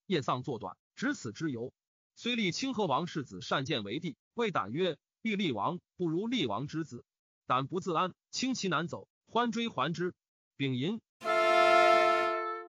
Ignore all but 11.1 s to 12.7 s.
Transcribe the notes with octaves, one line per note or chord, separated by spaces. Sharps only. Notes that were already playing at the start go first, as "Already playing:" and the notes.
F4 A4 E5 F5